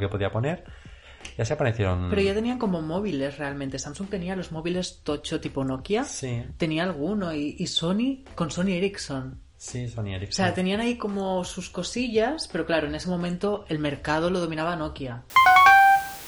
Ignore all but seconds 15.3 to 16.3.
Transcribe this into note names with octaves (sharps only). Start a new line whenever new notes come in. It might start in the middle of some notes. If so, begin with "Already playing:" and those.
C6
F#5
C#6
G5